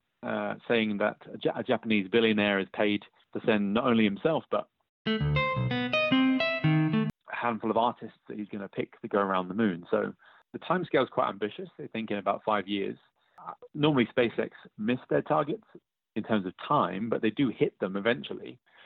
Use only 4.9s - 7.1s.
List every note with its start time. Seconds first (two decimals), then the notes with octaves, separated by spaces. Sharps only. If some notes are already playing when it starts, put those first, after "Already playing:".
5.07 A3
5.21 D2
5.36 C5
5.56 B1
5.71 B3
5.93 D#5
6.12 C4
6.40 E5
6.64 D#3
6.93 A3